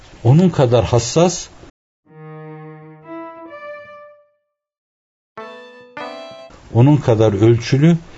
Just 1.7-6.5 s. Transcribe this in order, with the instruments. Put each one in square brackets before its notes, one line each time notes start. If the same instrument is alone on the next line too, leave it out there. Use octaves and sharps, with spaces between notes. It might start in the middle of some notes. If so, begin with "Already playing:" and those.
[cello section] D#3
E4
D5
[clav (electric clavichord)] A3 [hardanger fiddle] B3 A5
[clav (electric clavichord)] B3 D4 [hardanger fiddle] C4 E5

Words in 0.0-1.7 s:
onun kadar hassas,